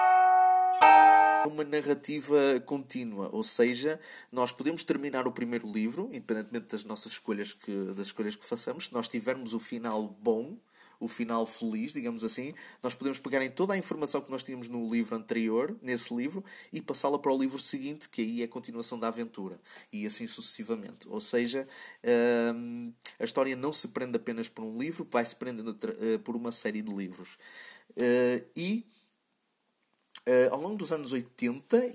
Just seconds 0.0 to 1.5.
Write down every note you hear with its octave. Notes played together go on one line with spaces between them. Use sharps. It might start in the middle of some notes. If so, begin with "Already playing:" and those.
Already playing: F#4 A4 D#5 F#5
D#4 A4 D#5 G5